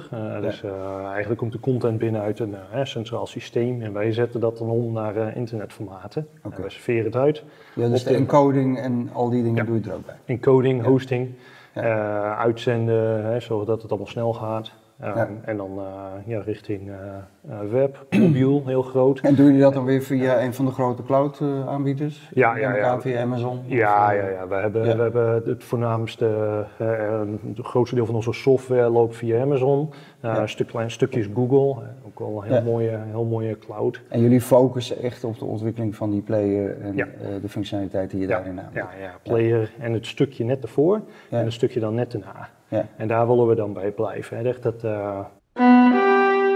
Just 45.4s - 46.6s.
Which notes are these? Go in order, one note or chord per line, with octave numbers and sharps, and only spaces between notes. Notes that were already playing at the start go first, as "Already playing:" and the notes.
B3
G4